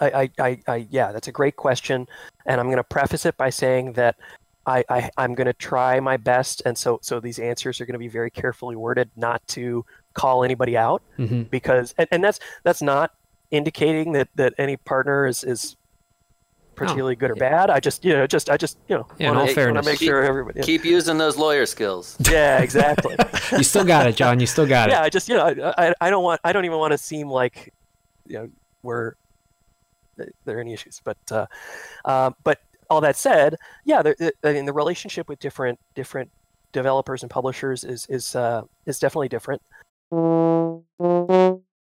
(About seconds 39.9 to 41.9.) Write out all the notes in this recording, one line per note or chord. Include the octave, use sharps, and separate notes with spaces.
E3
F3
F#3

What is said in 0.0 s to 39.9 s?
I, I, I, yeah, that's a great question, and I'm going to preface it by saying that I, I I'm going to try my best, and so so these answers are going to be very carefully worded, not to call anybody out, mm-hmm. because and, and that's that's not indicating that that any partner is is particularly oh, good or yeah. bad. I just, you know, just, I just, you know, yeah, want to make keep, sure everybody yeah. keep using those lawyer skills. Yeah, exactly. you still got it, John. You still got it. Yeah, I just, you know, I, I don't want, I don't even want to seem like, you know, we're there any issues. But uh, uh, but all that said, yeah, the, I mean the relationship with different different developers and publishers is is uh, is definitely different.